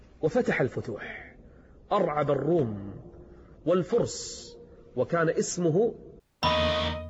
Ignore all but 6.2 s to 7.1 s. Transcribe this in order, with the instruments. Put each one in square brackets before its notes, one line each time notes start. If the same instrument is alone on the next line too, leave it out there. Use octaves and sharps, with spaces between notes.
[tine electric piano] E2 D3 A#3 [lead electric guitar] D#3 A3 [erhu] D#5 [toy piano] B5